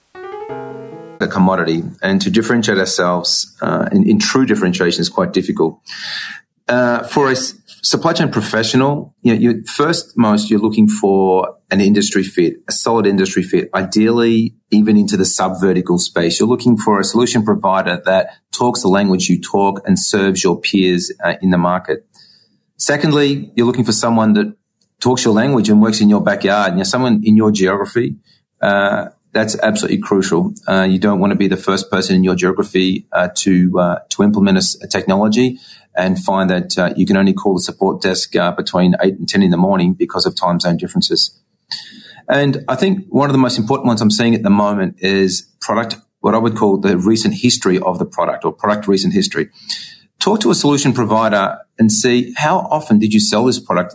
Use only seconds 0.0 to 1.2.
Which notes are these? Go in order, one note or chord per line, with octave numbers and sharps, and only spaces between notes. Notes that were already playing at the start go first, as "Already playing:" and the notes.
F#4
G4
G#4
A4
C3 G#4 A#4
A3
E3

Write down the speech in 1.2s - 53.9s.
a commodity. And to differentiate ourselves uh, in, in, true differentiation is quite difficult. Uh, for a supply chain professional, you know, first most you're looking for an industry fit, a solid industry fit, ideally even into the sub vertical space. You're looking for a solution provider that talks the language you talk and serves your peers uh, in the market. Secondly, you're looking for someone that talks your language and works in your backyard. You know, someone in your geography. Uh, that's absolutely crucial. Uh, you don't want to be the first person in your geography uh, to uh, to implement a, a, technology and find that uh, you can only call the support desk uh, between eight and ten in the morning because of time zone differences. And I think one of the most important ones I'm seeing at the moment is product, what I would call the recent history of the product or product recent history talk to a solution provider and see how often did you sell this product